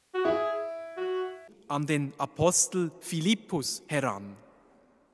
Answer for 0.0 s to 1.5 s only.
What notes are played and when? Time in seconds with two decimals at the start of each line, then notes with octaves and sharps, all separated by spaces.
0.14 F#4
0.24 E4 G#4
0.97 F#4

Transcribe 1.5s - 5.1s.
an den Apostel Philippus heran.